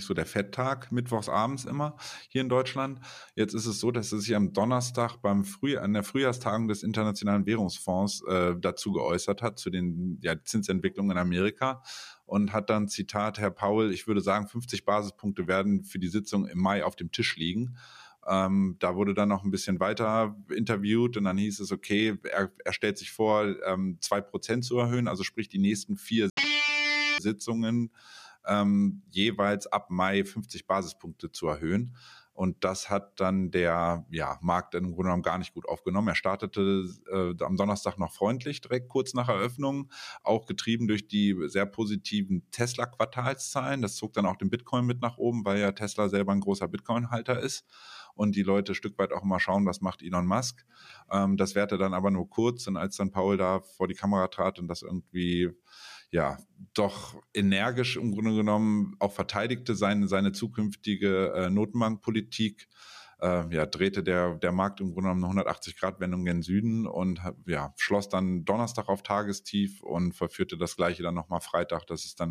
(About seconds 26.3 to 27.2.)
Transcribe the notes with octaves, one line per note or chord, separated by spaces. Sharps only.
C#4
D4